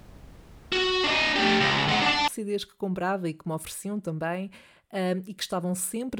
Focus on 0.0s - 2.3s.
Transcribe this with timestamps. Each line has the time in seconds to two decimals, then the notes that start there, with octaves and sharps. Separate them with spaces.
0.72 F#4
1.04 D4 D#5
1.36 A3 G4
1.61 C#2
1.89 G#3 F#5
2.02 D4 A5